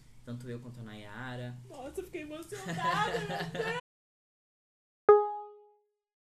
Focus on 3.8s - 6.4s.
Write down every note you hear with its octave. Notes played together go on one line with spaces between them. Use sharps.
G#4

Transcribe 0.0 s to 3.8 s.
Tanto eu quanto a Nayara. Nossa, eu fiquei emocionada, meu